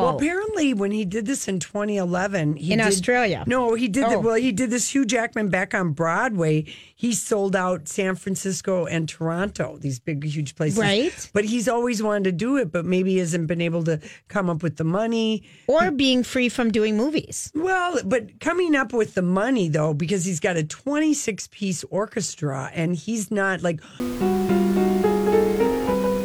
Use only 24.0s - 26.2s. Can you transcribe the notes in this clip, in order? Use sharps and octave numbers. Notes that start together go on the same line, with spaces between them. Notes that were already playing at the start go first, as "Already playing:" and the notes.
Already playing: B3 F4
G3 F#4
G3 F4
D#4 F#4
G3 G#4
G#4
D#4 A4
C4 A#4
G3 B4
B4